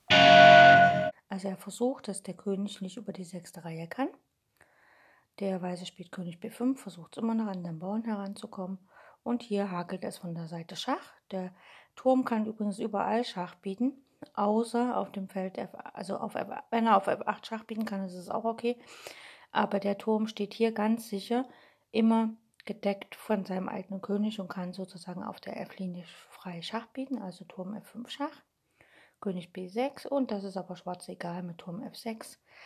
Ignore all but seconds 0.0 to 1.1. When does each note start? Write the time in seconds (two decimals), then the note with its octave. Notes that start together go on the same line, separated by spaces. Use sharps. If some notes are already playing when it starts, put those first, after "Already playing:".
0.11 F#2 C#3 D#5 F5 F#6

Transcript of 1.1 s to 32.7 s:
Also er versucht, dass der König nicht über die sechste Reihe kann. Der Weiße spielt König B5, versucht immer noch an den Bauern heranzukommen. Und hier hakelt es von der Seite Schach. Der Turm kann übrigens überall Schach bieten außer auf dem Feld F, also auf F, wenn er auf F8 Schach bieten kann, ist es auch okay. Aber der Turm steht hier ganz sicher immer gedeckt von seinem eigenen König und kann sozusagen auf der F-Linie frei Schach bieten, also Turm F5 Schach, König B6 und das ist aber schwarz egal, mit Turm F6